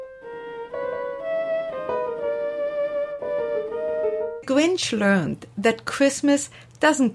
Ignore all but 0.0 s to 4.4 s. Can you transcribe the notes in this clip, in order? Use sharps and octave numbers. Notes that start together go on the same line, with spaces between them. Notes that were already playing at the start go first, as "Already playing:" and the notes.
Already playing: C5
A#4
B4 C#5
C5
C#5
E5
C5 D#5
B4
A#4
A#4 D5
B4 D5
A#4
A4
A#4 D#5
A#4
A4
A#4